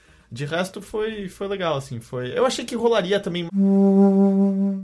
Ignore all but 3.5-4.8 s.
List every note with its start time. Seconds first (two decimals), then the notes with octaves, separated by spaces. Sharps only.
3.52 G3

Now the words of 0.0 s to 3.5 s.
De resto, foi, foi legal, assim. Foi... Eu achei que rolaria também.